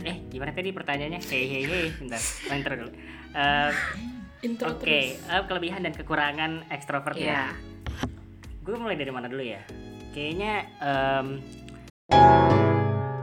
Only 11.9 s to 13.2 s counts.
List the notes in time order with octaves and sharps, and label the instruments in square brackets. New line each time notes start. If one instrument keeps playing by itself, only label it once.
[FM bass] E2 [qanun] C3 F#3 A3 [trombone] E3 [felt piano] G#5
[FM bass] G#2 [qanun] G#4 D5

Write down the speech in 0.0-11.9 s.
Eh, gimana tadi pertanyaannya? Hei hei hei, bentar. Bentar dulu. Eh, Intro Oke, terus. eh, kelebihan dan kekurangan ekstrovert Iya. ya. Gue mulai dari mana dulu ya? Kayaknya em,